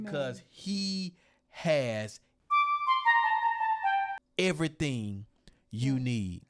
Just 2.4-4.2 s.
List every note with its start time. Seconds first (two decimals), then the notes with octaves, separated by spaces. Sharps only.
2.51 D6
2.87 C6
3.05 A#5
3.23 A5
3.41 A#5
3.59 A5
3.83 G5